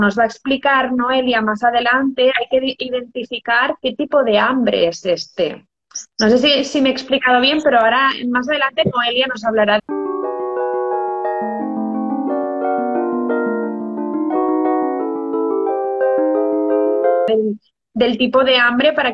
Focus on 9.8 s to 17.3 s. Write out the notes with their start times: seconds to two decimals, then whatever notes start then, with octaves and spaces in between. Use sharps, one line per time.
9.89 D4 G4
10.06 F#4
10.23 B4 D#5 G#5
10.40 F#4
10.57 B4 D#5 G#5
10.74 F#4
10.91 A#4 D#5 G#5
11.08 F#4
11.25 A#4 D#5 G#5
11.41 A3
11.59 C4 D#4
11.76 A3
11.92 C4 D#4
12.10 C#4
12.27 F#4 A#4 D5 F#5
12.43 C#4
12.61 F#4 A#4 D5 F#5
12.78 B3
12.95 D4 F4 A#4 D#5
13.12 B3
13.29 D4 F4 A#4 D#5
13.46 A3
13.63 D4
13.68 F4
13.80 A3
13.97 D4 F4
14.14 D#4
14.30 F#4 B4 D#5 F#5
14.48 D#4
14.65 F#4 B4 D#5 F#5
14.82 C#4
15.00 E4 A4
15.15 C#4
15.33 E4 A4
15.50 G4
15.66 C5 D#5 G5
15.85 G4
16.01 C5 D#5 G5
16.18 D#4
16.35 G#4 C5 E5
16.53 D#4
16.68 G#4 C5 E5
16.87 F4
17.02 A4 C5 F5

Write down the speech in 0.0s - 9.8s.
nos va a explicar Noelia más adelante, hay que identificar qué tipo de hambre es este. No sé si, si me he explicado bien, pero ahora más adelante Noelia nos hablará